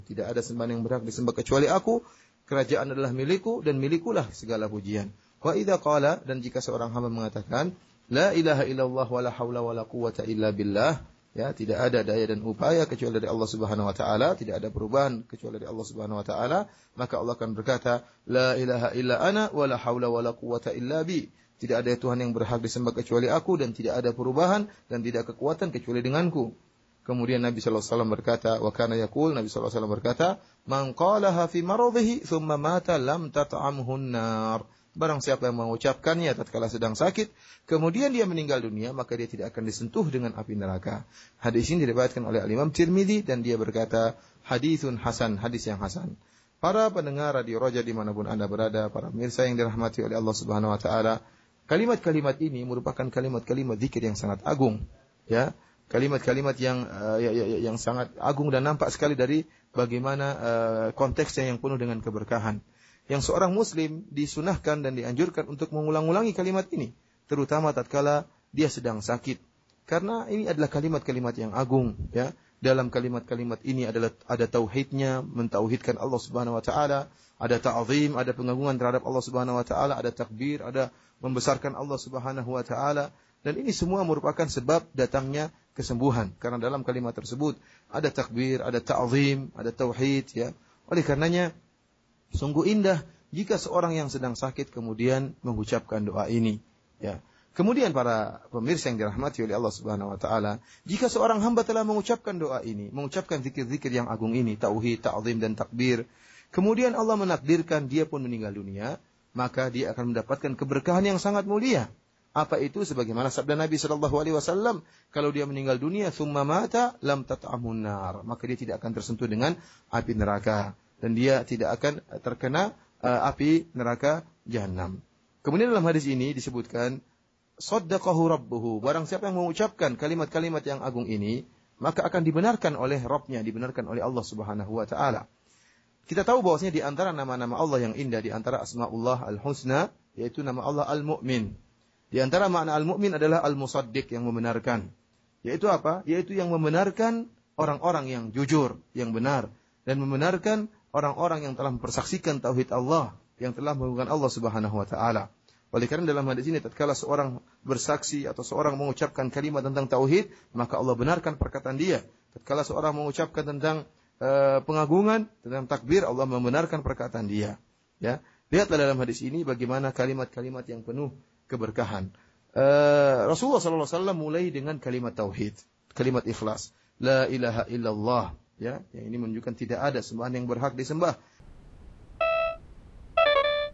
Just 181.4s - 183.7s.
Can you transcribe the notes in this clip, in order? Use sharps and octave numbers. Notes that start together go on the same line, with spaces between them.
E5
E5
D5
C#5
D5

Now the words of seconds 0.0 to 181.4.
Tidak ada sembahan yang berhak disembah kecuali aku. Kerajaan adalah milikku dan milikulah segala pujian. Wa idza qala dan jika seorang hamba mengatakan la ilaha illallah wa la haula wa la quwata illa billah ya tidak ada daya dan upaya kecuali dari Allah Subhanahu wa taala, tidak ada perubahan kecuali dari Allah Subhanahu wa taala, maka Allah akan berkata la ilaha illa ana wa la haula wa la quwata illa bi. Tidak ada Tuhan yang berhak disembah kecuali aku dan tidak ada perubahan dan tidak kekuatan kecuali denganku. Kemudian Nabi SAW berkata, wa kana yakul, Nabi SAW berkata, Man qalaha fi maradhihi thumma mata lam tat'amhu nar. Barang siapa yang mengucapkannya tatkala sedang sakit, kemudian dia meninggal dunia, maka dia tidak akan disentuh dengan api neraka. Hadis ini diriwayatkan oleh Al-Imam dan dia berkata, hadithun hasan, hadis yang hasan. Para pendengar radio Roja di mana pun Anda berada, para pemirsa yang dirahmati oleh Allah Subhanahu Wa Taala, Kalimat-kalimat ini merupakan kalimat-kalimat zikir yang sangat agung, ya. kalimat-kalimat yang uh, yang sangat agung dan nampak sekali dari bagaimana uh, konteksnya yang penuh dengan keberkahan. Yang seorang muslim disunahkan dan dianjurkan untuk mengulang-ulangi kalimat ini, terutama tatkala dia sedang sakit. Karena ini adalah kalimat-kalimat yang agung, ya. Dalam kalimat-kalimat ini adalah ada tauhidnya, mentauhidkan Allah Subhanahu wa taala, ada ta'zim, ada pengagungan terhadap Allah Subhanahu wa taala, ada takbir, ada membesarkan Allah Subhanahu wa taala dan ini semua merupakan sebab datangnya kesembuhan karena dalam kalimat tersebut ada takbir, ada ta'zim, ada tauhid ya. Oleh karenanya sungguh indah jika seorang yang sedang sakit kemudian mengucapkan doa ini ya. Kemudian para pemirsa yang dirahmati oleh Allah Subhanahu wa taala, jika seorang hamba telah mengucapkan doa ini, mengucapkan zikir-zikir yang agung ini, tauhid, ta'zim dan takbir, kemudian Allah menakdirkan dia pun meninggal dunia, maka dia akan mendapatkan keberkahan yang sangat mulia. Apa itu sebagaimana sabda Nabi Shallallahu alaihi wasallam, kalau dia meninggal dunia thumma mata lam tat'amun nar, maka dia tidak akan tersentuh dengan api neraka dan dia tidak akan terkena uh, api neraka jahanam. Kemudian dalam hadis ini disebutkan saddaqahu rabbuhu. Barang siapa yang mengucapkan kalimat-kalimat yang agung ini, maka akan dibenarkan oleh Rabbnya, dibenarkan oleh Allah Subhanahu wa taala. Kita tahu bahwasanya di antara nama-nama Allah yang indah, di antara asmaullah al-husna, yaitu nama Allah al-mu'min. Di antara makna al-mu'min adalah al-musaddiq yang membenarkan. Yaitu apa? Yaitu yang membenarkan orang-orang yang jujur, yang benar. Dan membenarkan orang-orang yang telah mempersaksikan tauhid Allah, yang telah menggunakan Allah subhanahu wa ta'ala. Oleh karena dalam hadis ini tatkala seorang bersaksi atau seorang mengucapkan kalimat tentang tauhid, maka Allah benarkan perkataan dia. Tatkala seorang mengucapkan tentang uh, pengagungan, tentang takbir, Allah membenarkan perkataan dia. Ya. Lihatlah dalam hadis ini bagaimana kalimat-kalimat yang penuh keberkahan. Uh, Rasulullah SAW mulai dengan kalimat tauhid, kalimat ikhlas, la ilaha illallah. Ya, yang ini menunjukkan tidak ada sembahan yang berhak disembah